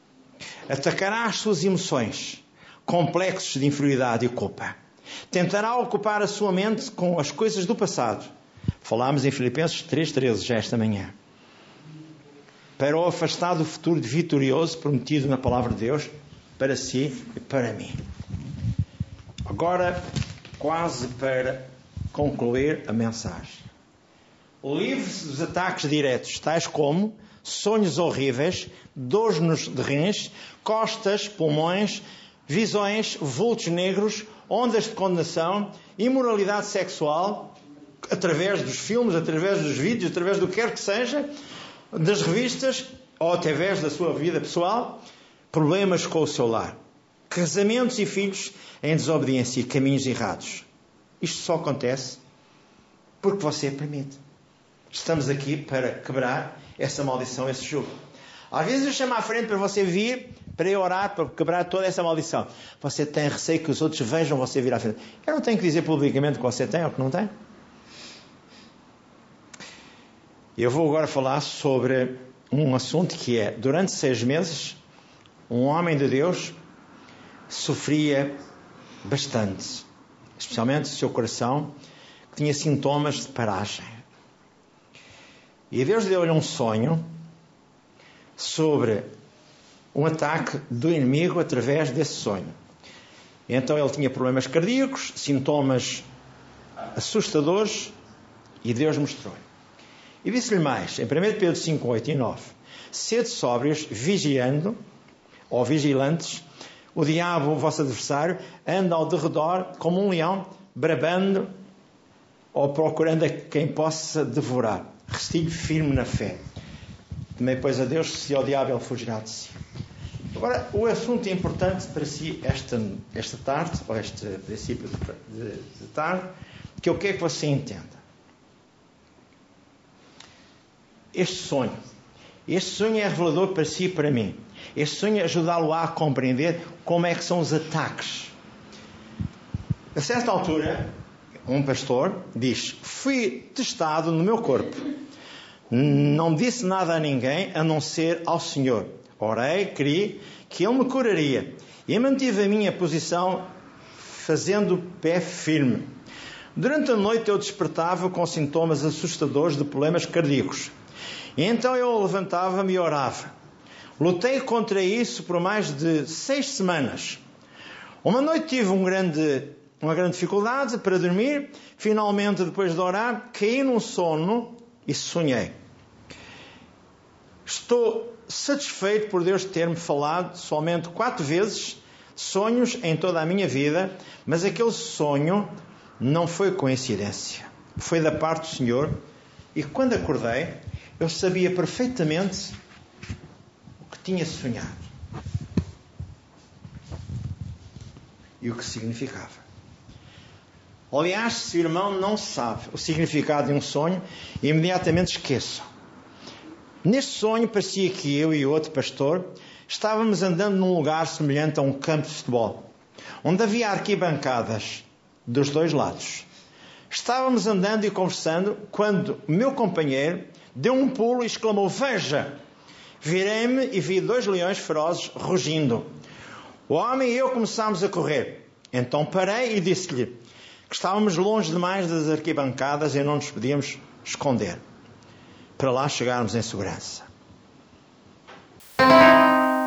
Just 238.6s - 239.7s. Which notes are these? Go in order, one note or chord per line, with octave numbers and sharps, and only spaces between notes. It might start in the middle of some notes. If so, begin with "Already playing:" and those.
C4
E4
D#4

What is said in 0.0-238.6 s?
atacará as suas emoções, complexos de inferioridade e culpa. Tentará ocupar a sua mente com as coisas do passado. Falámos em Filipenses 3,13 já esta manhã. Para o afastar do futuro vitorioso prometido na palavra de Deus, para si e para mim. Agora, quase para concluir a mensagem. Livre-se dos ataques diretos, tais como sonhos horríveis, dores nos rins, costas, pulmões, visões, vultos negros, ondas de condenação, imoralidade sexual, através dos filmes, através dos vídeos, através do que quer que seja, das revistas ou através da sua vida pessoal, problemas com o seu lar, casamentos e filhos em desobediência e caminhos errados. Isto só acontece porque você permite. Estamos aqui para quebrar essa maldição, esse jugo. Às vezes eu chamo à frente para você vir, para eu orar, para quebrar toda essa maldição. Você tem receio que os outros vejam você vir à frente. Eu não tenho que dizer publicamente que você tem ou que não tem. Eu vou agora falar sobre um assunto que é, durante seis meses, um homem de Deus sofria bastante, especialmente o seu coração, que tinha sintomas de paragem. E Deus deu-lhe um sonho sobre um ataque do inimigo através desse sonho. Então ele tinha problemas cardíacos, sintomas assustadores, e Deus mostrou-lhe. E disse-lhe mais, em 1 Pedro 5, 8 e 9: Sede sóbrios, vigiando, ou vigilantes, o diabo, o vosso adversário, anda ao derredor como um leão, brabando ou procurando a quem possa devorar. Restilho firme na fé. Também, pois, a Deus, se ao diabo ele fugirá de si. Agora, o assunto importante para si esta, esta tarde, ou este princípio de, de, de tarde, que eu quero que você entenda. Este sonho, este sonho é revelador para si e para mim. Este sonho é ajudá-lo a compreender como é que são os ataques. A certa altura, um pastor diz: Fui testado no meu corpo. Não disse nada a ninguém a não ser ao Senhor. Orei, criei que Ele me curaria e mantive a minha posição fazendo pé firme. Durante a noite eu despertava com sintomas assustadores de problemas cardíacos. E então eu levantava-me e orava. Lutei contra isso por mais de seis semanas. Uma noite tive um grande uma grande dificuldade para dormir. Finalmente, depois de orar, caí num sono e sonhei. Estou satisfeito por Deus ter-me falado somente quatro vezes sonhos em toda a minha vida, mas aquele sonho não foi coincidência. Foi da parte do Senhor e quando acordei, eu sabia perfeitamente o que tinha sonhado e o que significava. Aliás, se o irmão não sabe o significado de um sonho, imediatamente esqueça. Neste sonho, parecia que eu e outro pastor estávamos andando num lugar semelhante a um campo de futebol, onde havia arquibancadas dos dois lados. Estávamos andando e conversando quando o meu companheiro deu um pulo e exclamou: Veja! Virei-me e vi dois leões ferozes rugindo. O homem e eu começámos a correr. Então parei e disse-lhe: que estávamos longe demais das arquibancadas e não nos podíamos esconder para lá chegarmos em segurança.